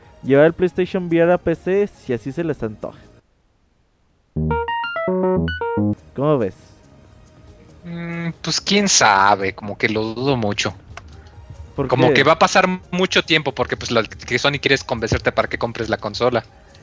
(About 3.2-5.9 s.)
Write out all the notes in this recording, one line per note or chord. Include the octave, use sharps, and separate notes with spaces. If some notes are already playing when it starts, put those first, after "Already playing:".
D#2
A#4
A#5
F6
E5
F#3
F#3
E2
F#6
A#4
G#2